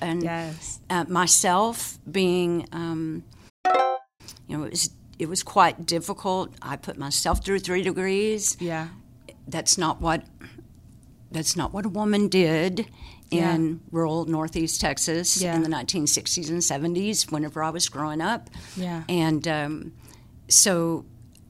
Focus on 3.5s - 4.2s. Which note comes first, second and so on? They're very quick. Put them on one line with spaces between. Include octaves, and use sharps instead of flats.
F#4 E5 C5 G5